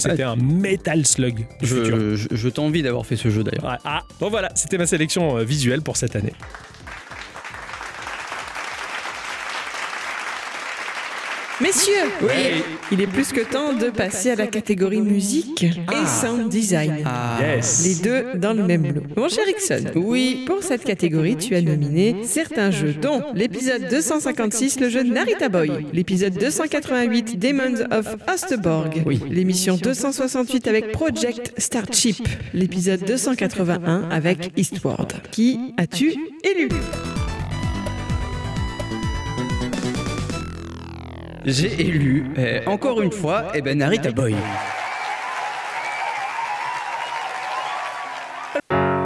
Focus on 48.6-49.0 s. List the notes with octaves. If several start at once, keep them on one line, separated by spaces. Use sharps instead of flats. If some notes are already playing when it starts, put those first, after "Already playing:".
F#2 C#3 F#3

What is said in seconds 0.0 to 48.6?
C'était un Metal Slug du futur. Je, je, t'envie d'avoir fait ce jeu d'ailleurs. Ouais, ah, bon voilà, c'était ma sélection euh, visuelle pour cette année. Messieurs, Oui. il est plus que temps de passer à la catégorie musique et sound design. Ah. Yes. Les deux dans le même lot. Mon cher Ixon, oui, pour cette catégorie, tu as nominé certains jeux, dont l'épisode 256, le jeu Narita Boy, l'épisode 288, Demons of Osterborg, Oui. l'émission 268 avec Project Starship, l'épisode 281 avec Eastward. Qui as-tu élu? J'ai élu, euh, encore une fois, eh ben, Narita Boy.